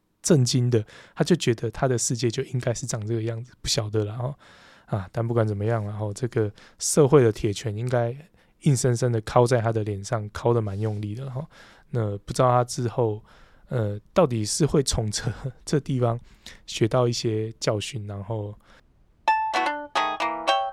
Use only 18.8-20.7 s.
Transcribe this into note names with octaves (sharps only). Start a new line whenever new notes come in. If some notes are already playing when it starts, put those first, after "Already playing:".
A5
A3 B3 E4 F#4
D4
D#3 A3 G#4
E3 A#3
C#5 E5 G5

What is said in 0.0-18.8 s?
震惊的，他就觉得他的世界就应该是长这个样子，不晓得了哈啊，但不管怎么样，然后这个社会的铁拳应该硬生生的敲在他的脸上，敲得蛮用力的哈，那不知道他之后。呃，到底是会从这这地方学到一些教训，然后